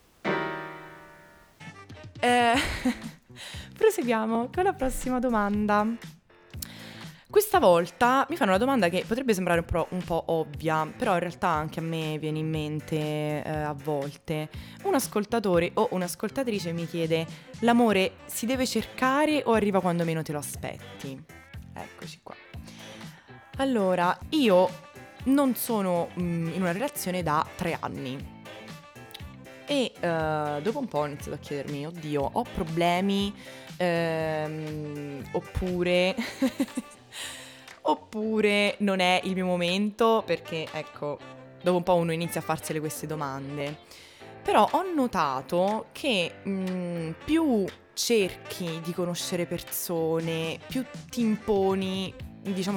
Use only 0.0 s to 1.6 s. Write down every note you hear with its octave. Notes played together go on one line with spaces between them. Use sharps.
D#3 F#3 G3 E4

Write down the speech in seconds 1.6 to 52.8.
Eh, proseguiamo con la prossima domanda. Questa volta mi fanno una domanda che potrebbe sembrare un po', un po ovvia, però in realtà anche a me viene in mente eh, a volte. Un ascoltatore o un'ascoltatrice mi chiede: l'amore si deve cercare o arriva quando meno te lo aspetti? Eccoci qua. Allora, io non sono mh, mm, in una relazione da tre anni. E uh, dopo un po' ho iniziato a chiedermi, oddio, ho problemi? Ehm, oppure oppure non è il mio momento perché ecco, dopo un po' uno inizia a farsele queste domande. Però ho notato che mh, mm, più cerchi di conoscere persone, più ti imponi, diciamo